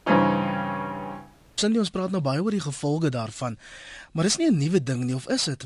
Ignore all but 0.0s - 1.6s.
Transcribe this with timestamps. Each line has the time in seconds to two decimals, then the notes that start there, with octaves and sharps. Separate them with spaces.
0.06 G2 C#3 E3 C4 C#4 D#4